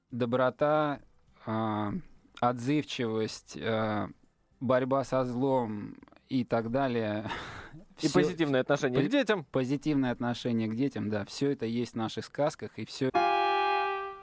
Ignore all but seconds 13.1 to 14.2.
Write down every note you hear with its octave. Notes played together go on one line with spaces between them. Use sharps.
F4 G4 G#5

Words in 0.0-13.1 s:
доброта, э, отзывчивость, э, борьба со злом и так далее. И все, позитивное отношение к детям. Позитивное отношение к детям, да. Все это есть в наших сказках, и все